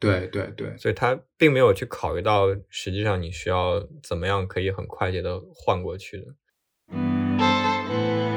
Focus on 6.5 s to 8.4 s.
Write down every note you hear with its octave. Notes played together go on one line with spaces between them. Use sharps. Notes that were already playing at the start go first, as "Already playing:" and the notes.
G2 E3 B3
A4 C5
A2 E3 B3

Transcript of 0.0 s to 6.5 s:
对对对，所以它并没有去考虑到实际上你需要怎么样可以很快捷的换过去的。